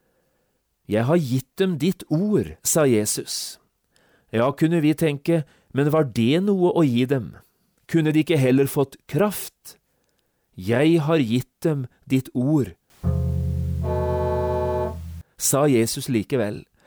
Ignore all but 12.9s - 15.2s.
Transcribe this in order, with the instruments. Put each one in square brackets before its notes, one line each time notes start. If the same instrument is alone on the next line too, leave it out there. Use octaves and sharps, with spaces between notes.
[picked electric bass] E2 C3 F3
[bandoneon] B2 A3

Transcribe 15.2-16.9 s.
sa Jesus likevel,